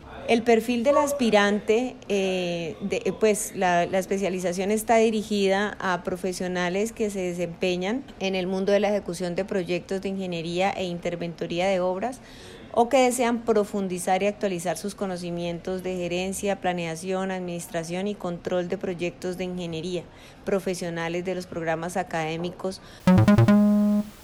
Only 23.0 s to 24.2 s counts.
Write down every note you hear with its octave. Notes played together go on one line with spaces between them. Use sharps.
F#3
A2
G#3
A#2
G#3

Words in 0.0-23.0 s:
El perfil del aspirante, eh, pues la, la, especialización está dirigida a profesionales que se desempeñan en el mundo de la ejecución de proyectos de ingeniería e interventoría de obras, o que desean profundizar y actualizar sus conocimientos de gerencia, planeación, administración y control de proyectos de ingeniería, profesionales de los programas académicos